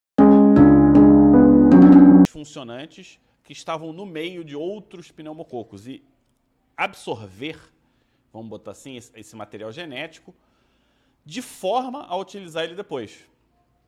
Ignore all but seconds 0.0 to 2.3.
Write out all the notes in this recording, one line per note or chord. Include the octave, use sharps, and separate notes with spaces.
G#3 C#4
C#2 D4
G#3 D4
B3
F#3 C#4
D4
C#4
F#3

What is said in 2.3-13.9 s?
funcionantes que estavam no meio de outros pneumococos e absorver, vamos botar assim, esse material genético, de forma a utilizar ele depois.